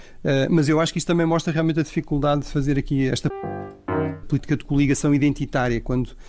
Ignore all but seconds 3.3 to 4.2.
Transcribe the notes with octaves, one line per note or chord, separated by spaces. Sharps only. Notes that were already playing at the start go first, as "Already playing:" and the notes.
Already playing: G4
G1
F#2 D#3